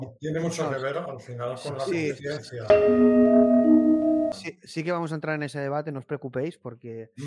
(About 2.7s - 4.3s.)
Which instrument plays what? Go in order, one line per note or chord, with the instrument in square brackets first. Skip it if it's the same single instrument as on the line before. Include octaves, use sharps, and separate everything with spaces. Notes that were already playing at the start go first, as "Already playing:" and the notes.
Already playing: [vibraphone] G#4 [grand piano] D#5
[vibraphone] B3
E5
D#4
E5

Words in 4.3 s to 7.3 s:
Sí, que vamos a entrar en ese debate, no os preocupéis, porque